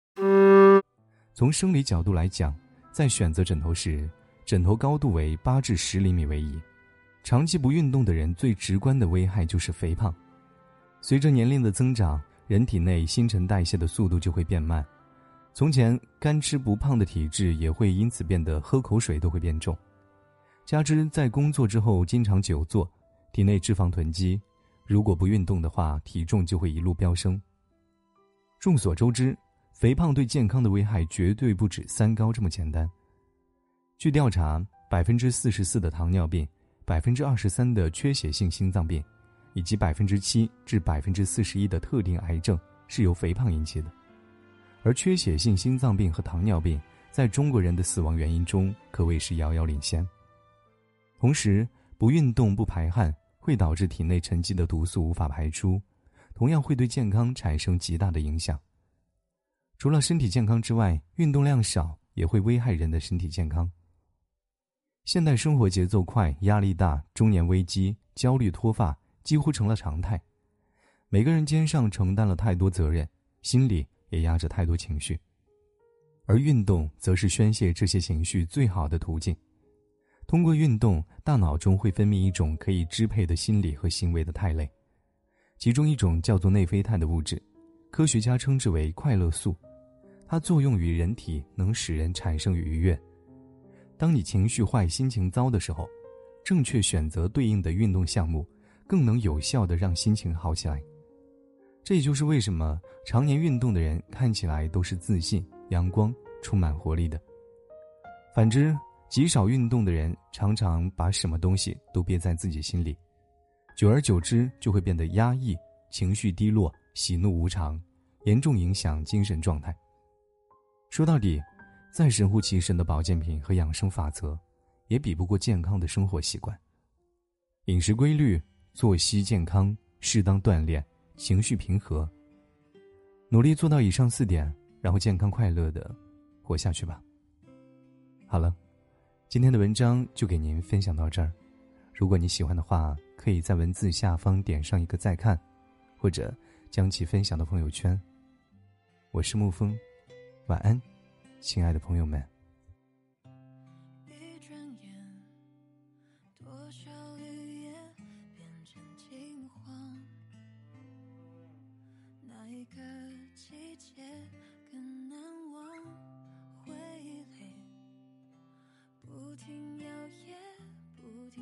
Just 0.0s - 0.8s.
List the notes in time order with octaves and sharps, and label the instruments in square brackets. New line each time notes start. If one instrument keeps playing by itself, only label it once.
[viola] G3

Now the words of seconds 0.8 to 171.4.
从生理角度来讲，在选择枕头时，枕头高度为八至十厘米为宜。长期不运动的人最直观的危害就是肥胖。随着年龄的增长，人体内新陈代谢的速度就会变慢，从前干吃不胖的体质也会因此变得喝口水都会变重，加之在工作之后经常久坐，体内脂肪囤积，如果不运动的话，体重就会一路飙升。众所周知，肥胖对健康的危害绝对不止三高这么简单。据调查，百分之四十四的糖尿病，百分之二十三的缺血性心脏病，以及百分之七至百分之四十一的特定癌症是由肥胖引起的。而缺血性心脏病和糖尿病在中国人的死亡原因中可谓是遥遥领先。同时，不运动不排汗会导致体内沉积的毒素无法排出，同样会对健康产生极大的影响。除了身体健康之外，运动量少也会危害人的身体健康。现代生活节奏快，压力大，中年危机、焦虑、脱发几乎成了常态，每个人肩上承担了太多责任，心里。也压着太多情绪，而运动则是宣泄这些情绪最好的途径。通过运动，大脑中会分泌一种可以支配的心理和行为的肽类，其中一种叫做内啡肽的物质，科学家称之为快乐素。它作用于人体，能使人产生愉悦。当你情绪坏、心情糟的时候，正确选择对应的运动项目，更能有效的让心情好起来。这也就是为什么常年运动的人看起来都是自信、阳光、充满活力的。反之，极少运动的人常常把什么东西都憋在自己心里，久而久之就会变得压抑、情绪低落、喜怒无常，严重影响精神状态。说到底，再神乎其神的保健品和养生法则，也比不过健康的生活习惯。饮食规律、作息健康、适当锻炼。情绪平和，努力做到以上四点，然后健康快乐的活下去吧。好了，今天的文章就给您分享到这儿。如果你喜欢的话，可以在文字下方点上一个再看，或者将其分享到朋友圈。我是沐风，晚安，亲爱的朋友们。一转眼，多少